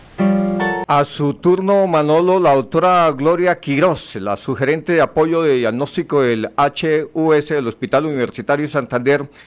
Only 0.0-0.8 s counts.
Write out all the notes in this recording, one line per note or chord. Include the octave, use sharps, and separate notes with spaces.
F3 G3 C#5 D5
A4 A#4 C#5 F#5 A5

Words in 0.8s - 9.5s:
A su turno, Manolo, la doctora Gloria Quiroz, la sugerente de apoyo de diagnóstico del HUS del Hospital Universitario Santander,